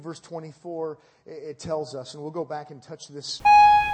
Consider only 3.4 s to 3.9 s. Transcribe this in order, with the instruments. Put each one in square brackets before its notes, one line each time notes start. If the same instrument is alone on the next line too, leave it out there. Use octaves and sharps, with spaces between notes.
[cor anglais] G#5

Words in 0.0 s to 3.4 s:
verse 24, it tells us, and we'll go back and touch this,